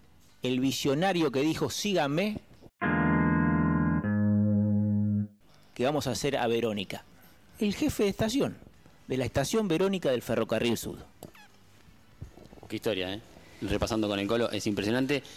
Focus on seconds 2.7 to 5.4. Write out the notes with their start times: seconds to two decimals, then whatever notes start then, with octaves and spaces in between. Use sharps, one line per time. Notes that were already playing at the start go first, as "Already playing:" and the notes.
2.82 E2 D3 G#3 A#3 F4
4.04 G#2